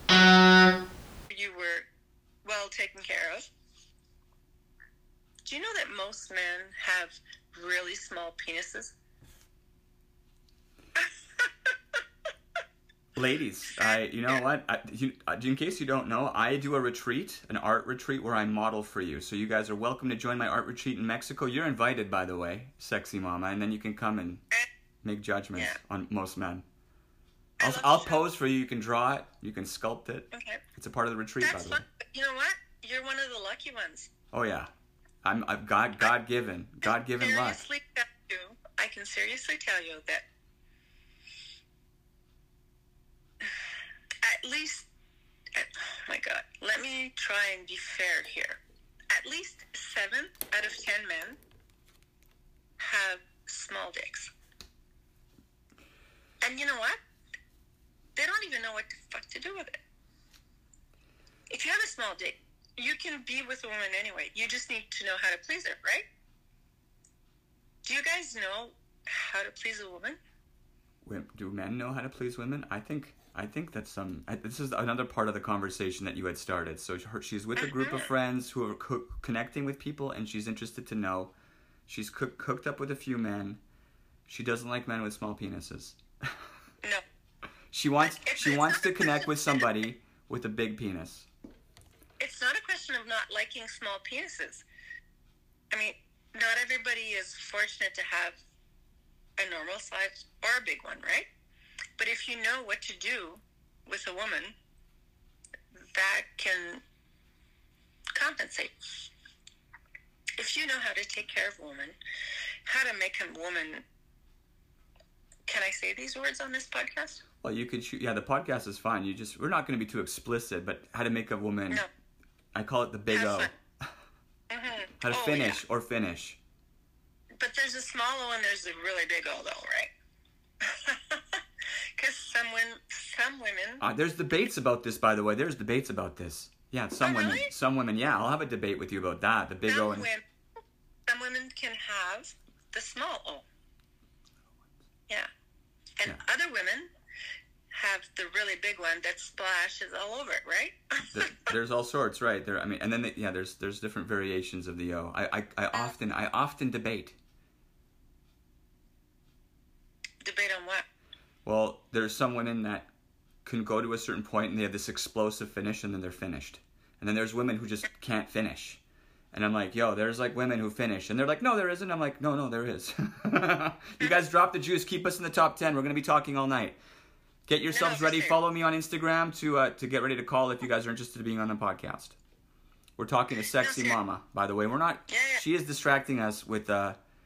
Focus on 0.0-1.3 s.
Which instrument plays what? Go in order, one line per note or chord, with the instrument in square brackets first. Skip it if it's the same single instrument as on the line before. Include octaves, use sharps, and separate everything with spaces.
[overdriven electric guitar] F#3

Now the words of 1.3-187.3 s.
you were well taken care of, do you know that most men have really small penises? Ladies, I, you know what? I, you, uh, in case you don't know, I do a retreat, an art retreat where I model for you. So you guys are welcome to join my art retreat in Mexico. You're invited, by the way, sexy mama, and then you can come and make judgments Yeah. on most men. I'll, I'll pose for you. You can draw it. You can sculpt it. Okay. It's a part of the retreat, by That's the way. fun. You know what? You're one of the lucky ones. Oh yeah, I'm, I'm God, God given, God given luck. you, I can seriously tell you that at least, oh my God, let me try and be fair here. At least seven out of ten men have small dicks. And you know what? They don't even know what the fuck to do with it. If you have a small dick, you can be with a woman anyway. You just need to know how to please her, right? Do you guys know how to please a woman? Do men know how to please women? I think I think that's some. I, this is another part of the conversation that you had started. So her, she's with a group of Mhm. friends who are co- connecting with people, and she's interested to know. She's cook, hooked up with a few men. She doesn't like men with small penises. No. she wants she wants to connect with somebody with a big penis. It's not a question of not liking small penises. I mean, not everybody is fortunate to have a normal size or a big one, right? But if you know what to do with a woman, that can compensate. If you know how to take care of a woman, how to make a woman. Can I say these words on this podcast? Well, you could shoot. Yeah, the podcast is fine. You just we're not going to be too explicit, but how to make a woman. No. I call it the big O. Have hmm How to finish or finish. But there's a small O and there's a really big O, though, right? Because some women, some women, Uh, there's debates about this, by the way. There's debates about this. Yeah, some Oh, women. really? Some women. Yeah, I'll have a debate with you about that. The big O some and women, some women can have the small O. Yeah, and Yeah. other women have the really big one that splashes all over it, right? the, there's all sorts, right? There. I mean, and then the, yeah, there's there's different variations of the O. I, I I uh. often I often debate. Debate on what? Well, there's some women that can go to a certain point and they have this explosive finish and then they're finished. And then there's women who just can't finish. And I'm like, yo, there's like women who finish. And they're like, no, there isn't. I'm like, no, no, there is. you guys drop the juice. Keep us in the top 10. We're going to be talking all night. Get yourselves ready. Follow me on Instagram to uh, to get ready to call if you guys are interested in being on the podcast. We're talking to sexy mama, by the way. We're not. She is distracting us with uh,